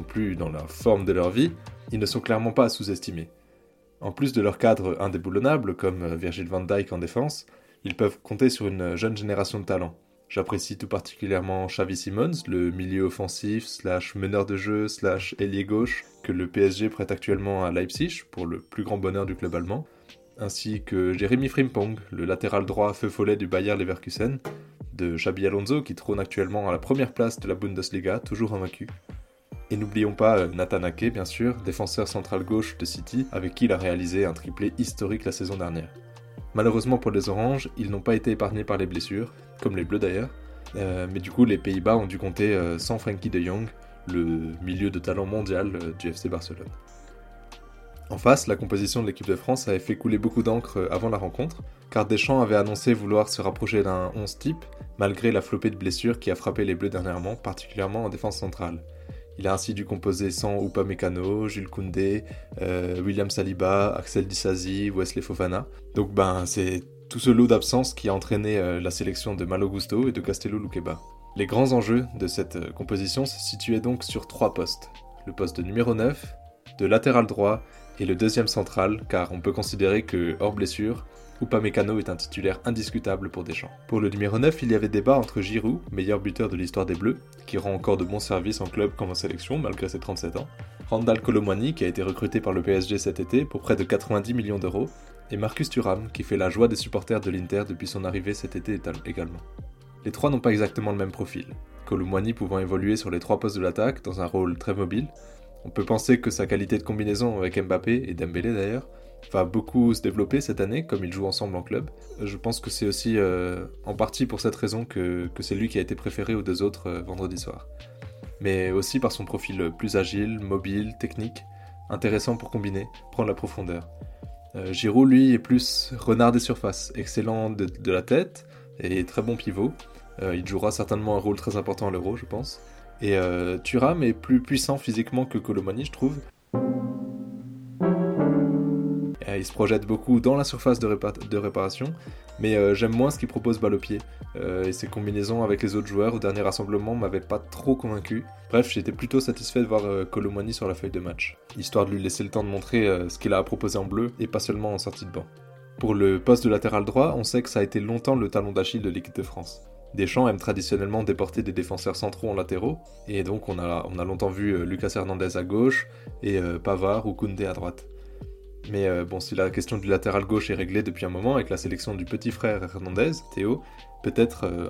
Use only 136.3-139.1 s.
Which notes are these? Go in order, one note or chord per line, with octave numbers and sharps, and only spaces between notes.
B2 G#3 C4
F3 F#3 E4 G4 C#5
D#3 G3 C#4 D4 A4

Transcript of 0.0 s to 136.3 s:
plus dans la forme de leur vie, ils ne sont clairement pas à sous-estimer. En plus de leur cadre indéboulonnable, comme euh, Virgil van Dijk en défense, ils peuvent compter sur une jeune génération de talents. J'apprécie tout particulièrement Xavi Simons, le milieu offensif, slash meneur de jeu, slash ailier gauche, que le PSG prête actuellement à Leipzig, pour le plus grand bonheur du club allemand, ainsi que Jérémy Frimpong, le latéral droit feu follet du Bayer Leverkusen, de Xabi Alonso qui trône actuellement à la première place de la Bundesliga, toujours invaincu, et n'oublions pas euh, Nathan Ake, bien sûr, défenseur central gauche de City, avec qui il a réalisé un triplé historique la saison dernière. Malheureusement pour les Oranges, ils n'ont pas été épargnés par les blessures, comme les Bleus d'ailleurs, euh, mais du coup les Pays-Bas ont dû compter euh, sans Frankie de Jong, le milieu de talent mondial du FC Barcelone. En face, la composition de l'équipe de France avait fait couler beaucoup d'encre avant la rencontre, car Deschamps avait annoncé vouloir se rapprocher d'un 11 type, malgré la flopée de blessures qui a frappé les Bleus dernièrement, particulièrement en défense centrale. Il a ainsi dû composer sans Upamecano, Jules Koundé, euh, William Saliba, Axel Disasi, Wesley Fofana. Donc ben c'est tout ce lot d'absence qui a entraîné euh, la sélection de Malo Gusto et de Castello Luqueba. Les grands enjeux de cette euh, composition se situaient donc sur trois postes. Le poste de numéro 9, de latéral droit et le deuxième central, car on peut considérer que, hors blessure, Upamecano est un titulaire indiscutable pour Deschamps. Pour le numéro 9, il y avait débat entre Giroud, meilleur buteur de l'histoire des Bleus, qui rend encore de bons services en club comme en sélection malgré ses 37 ans, Randall Colomwani qui a été recruté par le PSG cet été pour près de 90 millions d'euros, et Marcus Thuram qui fait la joie des supporters de l'Inter depuis son arrivée cet été également. Les trois n'ont pas exactement le même profil, Colomwani pouvant évoluer sur les trois postes de l'attaque dans un rôle très mobile. On peut penser que sa qualité de combinaison avec Mbappé et Dembélé d'ailleurs va beaucoup se développer cette année, comme ils jouent ensemble en club. Je pense que c'est aussi euh, en partie pour cette raison que, c'est lui qui a été préféré aux deux autres euh, vendredi soir. Mais aussi par son profil plus agile, mobile, technique, intéressant pour combiner, prendre la profondeur. Euh, Giroud, lui, est plus renard des surfaces, excellent de la tête et très bon pivot. il jouera certainement un rôle très important à l'Euro, je pense. Et euh, Thuram est plus puissant physiquement que Colomani, je trouve.